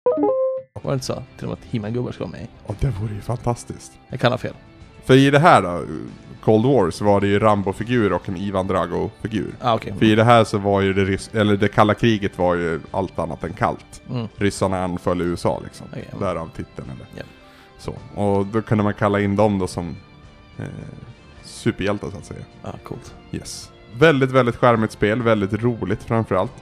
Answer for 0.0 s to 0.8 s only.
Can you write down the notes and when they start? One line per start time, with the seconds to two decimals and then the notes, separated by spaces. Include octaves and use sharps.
0.06 B4
0.12 D#5
0.17 D4
0.23 G#4
0.28 C5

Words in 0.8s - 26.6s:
Var det inte så? Till och med att He-Man-gubbar ska vara med i. Ja, det vore ju fantastiskt. Jag kan ha fel. För i det här då, Cold War, så var det ju Rambo-figur och en Ivan Drago-figur. Ah, okej. För i det här så var ju det, eller det kalla kriget var ju allt annat än kallt. Mm. Ryssarna anföll USA liksom. Ja. Därav titeln eller Ja. så. Och då kunde man kalla in dem då som eh, superhjältar så att säga. Ja, coolt. Yes. Väldigt, väldigt charmigt spel, väldigt roligt framförallt.